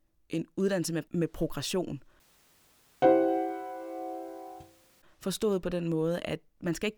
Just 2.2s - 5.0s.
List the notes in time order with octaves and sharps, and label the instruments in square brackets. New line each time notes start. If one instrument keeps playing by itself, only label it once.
[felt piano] E4 G4 C5 F#5